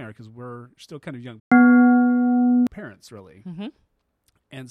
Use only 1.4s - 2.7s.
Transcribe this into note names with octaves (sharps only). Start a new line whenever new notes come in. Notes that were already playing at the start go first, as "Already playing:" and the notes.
B3